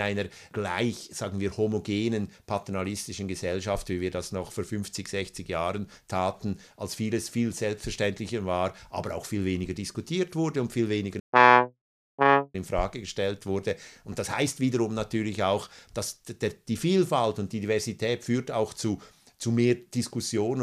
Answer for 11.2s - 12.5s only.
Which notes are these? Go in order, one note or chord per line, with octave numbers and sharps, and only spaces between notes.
B2
C#3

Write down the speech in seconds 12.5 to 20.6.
in Frage gestellt wurde. Und das heißt wiederum natürlich auch, dass die Vielfalt und die Diversität führt auch zu zu mehr Diskussionen